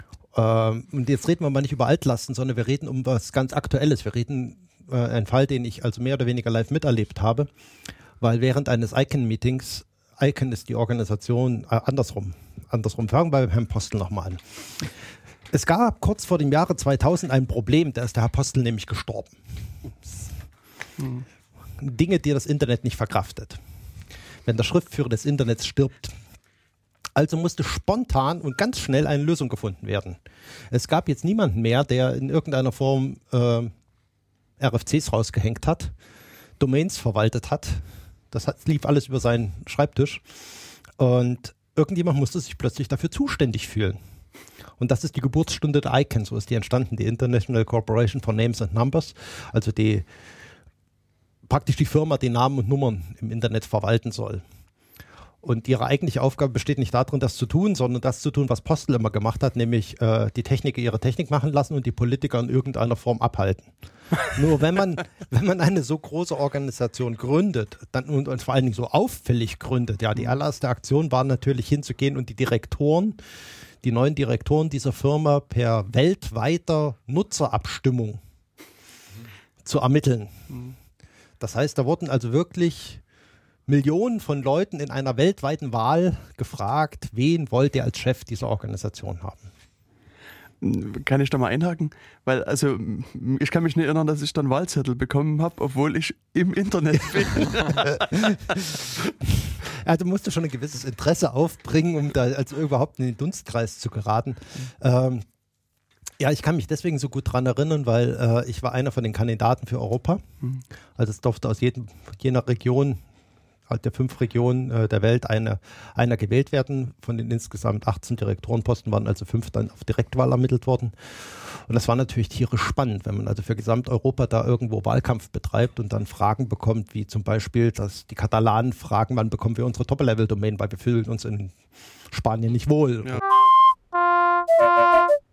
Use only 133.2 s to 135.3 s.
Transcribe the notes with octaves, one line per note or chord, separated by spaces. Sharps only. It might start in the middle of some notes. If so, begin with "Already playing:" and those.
Already playing: G4
C6
F4
E5
F4 D5
D5
E5
D5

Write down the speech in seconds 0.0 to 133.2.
Ähm, und jetzt reden wir mal nicht über Altlasten, sondern wir reden um was ganz Aktuelles. Wir reden äh, einen Fall, den ich also mehr oder weniger live miterlebt habe, weil während eines Icon-Meetings, Icon ist die Organisation, äh, andersrum, andersrum, fangen wir beim Herrn Postel nochmal an. Es gab kurz vor dem Jahre 2000 ein Problem, da ist der Herr Postel nämlich gestorben. Ups. Hm. Dinge, die das Internet nicht verkraftet. Wenn der Schriftführer des Internets stirbt. Also musste spontan und ganz schnell eine Lösung gefunden werden. Es gab jetzt niemanden mehr, der in irgendeiner Form äh, RFCs rausgehängt hat, Domains verwaltet hat. Das hat, lief alles über seinen Schreibtisch. Und irgendjemand musste sich plötzlich dafür zuständig fühlen. Und das ist die Geburtsstunde der ICANN, so ist die entstanden, die International Corporation for Names and Numbers, also die praktisch die Firma die Namen und Nummern im Internet verwalten soll. Und ihre eigentliche Aufgabe besteht nicht darin, das zu tun, sondern das zu tun, was Postel immer gemacht hat, nämlich äh, die Techniker ihre Technik machen lassen und die Politiker in irgendeiner Form abhalten. Nur wenn man, wenn man eine so große Organisation gründet dann, und, und vor allen Dingen so auffällig gründet, ja, die allererste Aktion war natürlich hinzugehen und die Direktoren, die neuen Direktoren dieser Firma per weltweiter Nutzerabstimmung zu ermitteln. Mhm. Das heißt, da wurden also wirklich Millionen von Leuten in einer weltweiten Wahl gefragt, wen wollt ihr als Chef dieser Organisation haben? Kann ich da mal einhaken? Weil, also, ich kann mich nicht erinnern, dass ich dann Wahlzettel bekommen habe, obwohl ich im Internet bin. Also musste schon ein gewisses Interesse aufbringen, um da also überhaupt in den Dunstkreis zu geraten. Ähm, ja, ich kann mich deswegen so gut dran erinnern, weil äh, ich war einer von den Kandidaten für Europa. Also es durfte aus jedem, jener Region, halt der fünf Regionen äh, der Welt, eine, einer gewählt werden. Von den insgesamt 18 Direktorenposten waren also fünf dann auf Direktwahl ermittelt worden. Und das war natürlich tierisch spannend, wenn man also für Gesamteuropa da irgendwo Wahlkampf betreibt und dann Fragen bekommt, wie zum Beispiel, dass die Katalanen fragen, wann bekommen wir unsere Top-Level-Domain, weil wir fühlen uns in Spanien nicht wohl Ja.